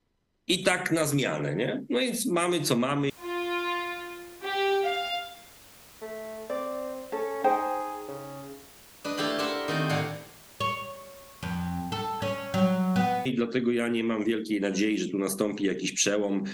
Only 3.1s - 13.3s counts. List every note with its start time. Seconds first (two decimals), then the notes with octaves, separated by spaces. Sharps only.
3.23 F4
4.44 G4
4.84 F5
6.01 A3
6.50 C4 D5
7.12 C#4 A4
7.44 D#4 G#4 C5 G5
8.08 C#3
9.04 D4 B4 D#5
9.17 A3 E4 G4 F5 B5
9.39 G4 A#4 C5 E5 F#5
9.68 D#3 A3 C4
9.89 A2 D3 D4 F5 F#5 A#5
10.60 C#5
11.43 F2
11.92 A4
12.22 C#4
12.54 F#3
12.96 B3